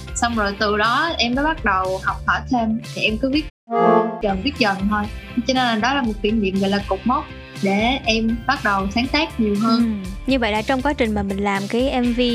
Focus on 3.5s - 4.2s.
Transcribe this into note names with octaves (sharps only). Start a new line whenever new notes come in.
F3 A3 A#3 G#4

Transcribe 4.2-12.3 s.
dần viết dần thôi. Cho nên là đó là một kỷ niệm gọi là cột mốc để em bắt đầu sáng tác nhiều hơn Ừ. Như vậy là trong quá trình mà mình làm cái MV